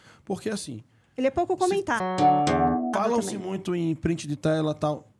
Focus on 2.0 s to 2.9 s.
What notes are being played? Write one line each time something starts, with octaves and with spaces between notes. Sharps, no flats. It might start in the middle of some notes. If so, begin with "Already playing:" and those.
Already playing: F#3
D3
E2